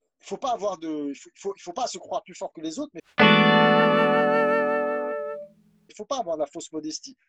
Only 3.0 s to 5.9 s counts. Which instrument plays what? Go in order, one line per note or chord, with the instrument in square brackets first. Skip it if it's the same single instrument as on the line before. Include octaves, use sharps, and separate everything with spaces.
[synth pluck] E3 G#3 A3 [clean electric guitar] B3 D4 F#4 [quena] A4 [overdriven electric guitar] D5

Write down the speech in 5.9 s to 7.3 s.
il faut pas avoir la fausse modestie.